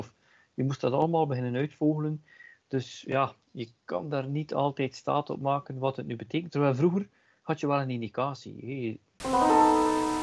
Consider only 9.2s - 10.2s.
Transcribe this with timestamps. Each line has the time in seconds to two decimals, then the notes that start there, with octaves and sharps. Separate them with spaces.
9.24 C4
9.33 B3
9.41 D#4
9.50 A4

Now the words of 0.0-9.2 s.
Of je moest dat allemaal beginnen uitvogelen. Dus ja, je kan daar niet altijd staat op maken wat het nu betekent. Terwijl vroeger had je wel een indicatie. Je,